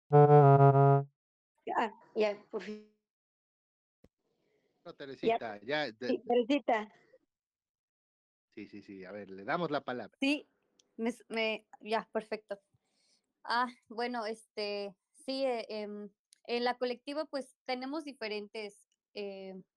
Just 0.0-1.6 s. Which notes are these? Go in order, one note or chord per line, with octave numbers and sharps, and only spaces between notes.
D3
D3
C#3
C#3
C#3